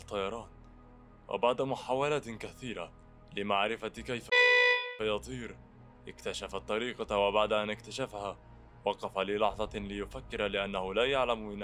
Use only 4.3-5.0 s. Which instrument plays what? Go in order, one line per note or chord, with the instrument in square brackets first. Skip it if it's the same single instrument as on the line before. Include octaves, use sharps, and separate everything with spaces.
[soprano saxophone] B4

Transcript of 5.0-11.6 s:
يطير اكتشف الطريقة وبعد أن اكتشفها وقف للحظة ليفكر لأنه لا يعلم من